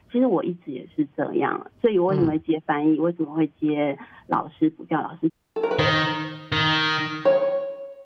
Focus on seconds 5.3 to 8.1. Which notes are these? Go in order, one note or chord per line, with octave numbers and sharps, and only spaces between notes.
A4
A#4
B4
D#3 C5
D#3
C#5